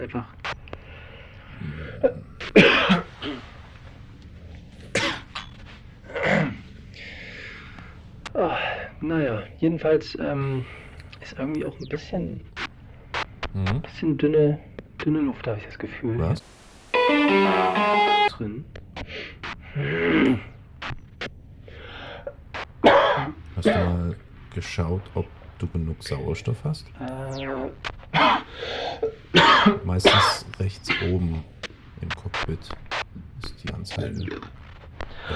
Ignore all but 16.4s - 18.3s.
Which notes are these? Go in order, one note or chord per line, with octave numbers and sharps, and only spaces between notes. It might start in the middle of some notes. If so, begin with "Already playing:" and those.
B4
D4
G3
F#2
G#3
G#4
G#4